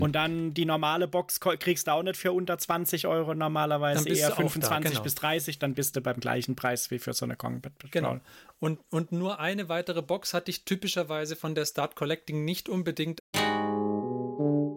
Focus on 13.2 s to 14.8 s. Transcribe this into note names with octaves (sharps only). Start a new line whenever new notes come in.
G#2 G3 G#3 F#4
B2
D3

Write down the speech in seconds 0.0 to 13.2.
Und dann die normale Box kriegst du auch nicht für unter 20 Euro normalerweise, eher 25 da, genau. bis 30, dann bist du beim gleichen Preis wie für so eine Combat Genau. Und, und nur eine weitere Box hatte ich typischerweise von der Start Collecting nicht unbedingt